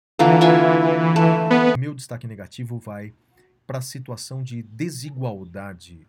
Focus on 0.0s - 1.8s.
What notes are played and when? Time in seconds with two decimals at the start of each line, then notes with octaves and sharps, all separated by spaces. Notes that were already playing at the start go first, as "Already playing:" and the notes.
0.19 D3 E3 A#3 F4
0.41 F4 E5 G#5
1.16 A3
1.51 B3